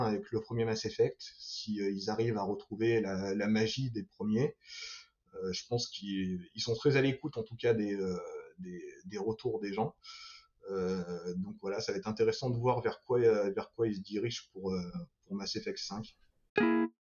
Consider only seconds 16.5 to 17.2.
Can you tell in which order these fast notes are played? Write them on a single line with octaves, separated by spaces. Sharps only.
G#4 A#3 E4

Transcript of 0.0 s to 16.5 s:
avec le premier Mass Effect, si ils arrivent à retrouver la, la magie des premiers. Euh, je pense qu'ils sont très à l'écoute, en tout cas, des, euh, des, des, retours des gens. Euh, donc voilà, ça va être intéressant de voir vers quoi, vers quoi ils se dirigent pour, pour Mass Effect 5.